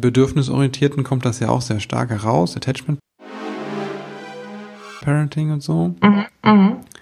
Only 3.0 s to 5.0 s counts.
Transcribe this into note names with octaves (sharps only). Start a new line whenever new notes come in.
G#3 A3 C4 D#4 F#4
D3 G3 G#3 E4 F4 G4
B4 G5
G#3
C#6 D6 E6 F6 G6